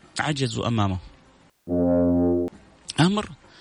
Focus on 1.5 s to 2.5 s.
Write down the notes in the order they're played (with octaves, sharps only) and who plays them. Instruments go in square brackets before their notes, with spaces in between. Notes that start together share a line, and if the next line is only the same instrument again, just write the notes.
[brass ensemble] F2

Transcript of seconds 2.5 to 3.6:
أمر